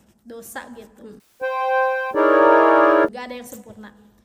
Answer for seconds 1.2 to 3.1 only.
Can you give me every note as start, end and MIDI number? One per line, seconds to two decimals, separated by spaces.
1.42 2.10 72
1.42 2.10 79
2.15 3.04 63
2.15 3.04 64
2.15 3.04 68
2.15 3.04 70
2.15 3.04 73
2.15 3.04 74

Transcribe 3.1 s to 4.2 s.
Nggak ada yang sempurna.